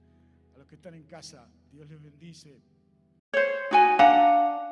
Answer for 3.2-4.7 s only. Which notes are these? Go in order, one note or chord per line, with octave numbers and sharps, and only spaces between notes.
C5 C#5
D#4 F#4 G#5
D4 F5 F#5 A#5